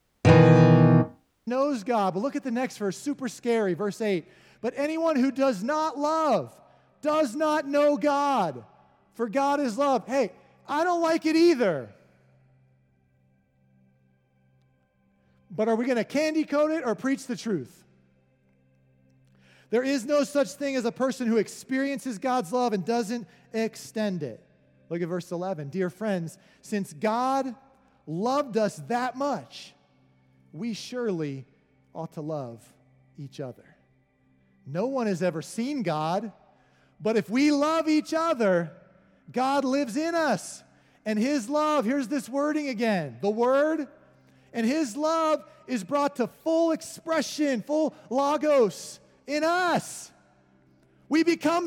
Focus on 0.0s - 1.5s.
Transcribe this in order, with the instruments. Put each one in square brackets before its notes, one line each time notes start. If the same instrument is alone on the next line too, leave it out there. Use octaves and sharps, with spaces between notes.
[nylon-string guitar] B2 D#3 E3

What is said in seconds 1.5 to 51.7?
knows God. But look at the next verse, super scary, verse 8. But anyone who does not love does not know God, for God is love. Hey, I don't like it either. But are we going to candy coat it or preach the truth? There is no such thing as a person who experiences God's love and doesn't extend it. Look at verse 11. Dear friends, since God loved us that much, we surely ought to love each other. No one has ever seen God, but if we love each other, God lives in us. And His love, here's this wording again the Word, and His love is brought to full expression, full logos in us. We become